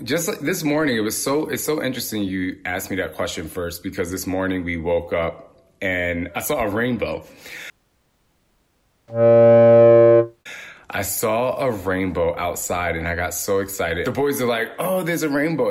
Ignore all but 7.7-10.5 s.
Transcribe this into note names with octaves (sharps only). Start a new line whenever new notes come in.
A#2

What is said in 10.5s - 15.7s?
I saw a rainbow outside and I got so excited. The boys are like, oh, there's a rainbow.